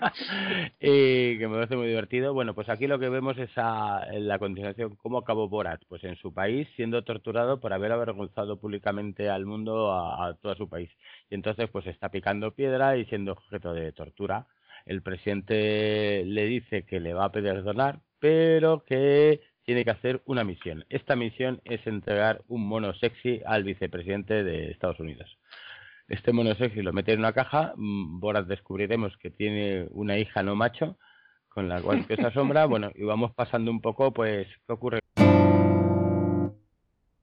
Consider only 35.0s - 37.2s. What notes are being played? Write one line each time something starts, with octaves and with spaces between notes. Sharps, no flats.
G2 B2 F3 D4 E4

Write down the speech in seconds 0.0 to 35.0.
y que me parece muy divertido. Bueno, pues aquí lo que vemos es a, en la continuación cómo acabó Borat, pues en su país siendo torturado por haber avergonzado públicamente al mundo, a, a todo su país. Y entonces pues está picando piedra y siendo objeto de tortura. El presidente le dice que le va a perdonar, pero que tiene que hacer una misión. Esta misión es entregar un mono sexy al vicepresidente de Estados Unidos. Este mono sexy lo mete en una caja, mm, Borat descubriremos que tiene una hija no macho, con la cual que se asombra, bueno, y vamos pasando un poco, pues, ¿qué ocurre?